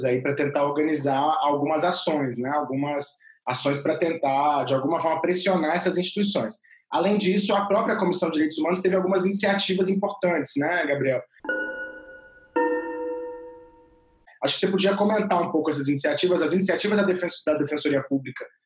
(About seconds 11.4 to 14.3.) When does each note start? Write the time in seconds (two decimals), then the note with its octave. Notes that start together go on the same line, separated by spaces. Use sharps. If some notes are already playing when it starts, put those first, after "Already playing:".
11.44 D#4 C5
12.56 D#4 E4 B4